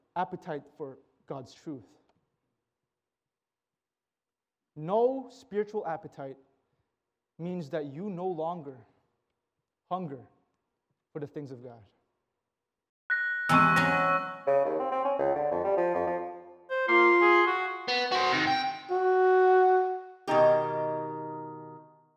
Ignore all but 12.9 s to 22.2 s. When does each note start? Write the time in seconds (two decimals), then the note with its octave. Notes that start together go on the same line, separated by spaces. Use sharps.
13.10 F#6 A#6
13.49 E2 C3 G#3 C#6 E6
13.76 F#3 C#4 A#6
14.47 C#3
14.65 D#2
14.80 C4
14.92 C4
15.05 C#4
15.19 C#2
15.35 D3
15.51 F2
15.64 G3
15.77 F3
15.95 F2
16.07 F3
16.70 C5
16.88 A#3 F4 C6
17.22 G#4
17.47 F#4
17.88 B3
18.12 F#4 C5
18.31 C3 D#3
18.47 G5
18.91 F#4
20.27 B2 D#3 D#4 G4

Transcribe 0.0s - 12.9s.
appetite for God's truth. No spiritual appetite means that you no longer hunger for the things of God.